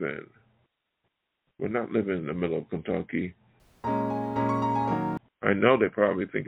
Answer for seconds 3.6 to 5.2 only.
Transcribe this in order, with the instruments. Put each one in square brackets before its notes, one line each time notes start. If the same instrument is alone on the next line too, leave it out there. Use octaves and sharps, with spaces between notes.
[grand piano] A#2 G#3 C#4 A#5
G#5
A#2 G#3 C#4 A#5
C#6
A#5
G#5
D#3 F#3 A#3 A#4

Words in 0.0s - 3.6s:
in. We're not living in the middle of Kentucky.